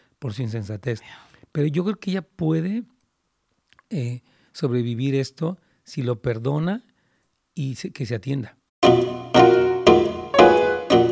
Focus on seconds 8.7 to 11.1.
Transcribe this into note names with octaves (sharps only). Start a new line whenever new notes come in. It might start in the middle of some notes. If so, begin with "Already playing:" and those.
B2 F#3 C#4 F4
B2 F#3 C#4 F4 F#4 A#4
G#2 F#3 A#3 F4
C#5
G#2 F#3 A#3 F4 G#4 B4
A#2 F#3 C#4